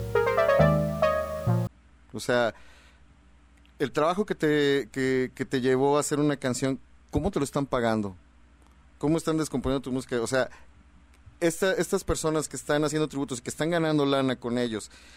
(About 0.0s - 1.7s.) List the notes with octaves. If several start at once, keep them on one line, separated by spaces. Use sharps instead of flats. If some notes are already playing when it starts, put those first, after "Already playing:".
Already playing: B1 A2 F#3 A#4
G#4 A#4
A#4 C5
D5 E5
C#5 D#5
D#2 D#3 G#3 D5 E5
C#5 D#5
A#2 F3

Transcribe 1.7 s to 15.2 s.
O sea, el trabajo que te, que, te llevó a hacer una canción, ¿cómo te lo están pagando? ¿Cómo están descomponiendo tu música? O sea, esta, estas personas que están haciendo tributos, que están ganando lana con ellos,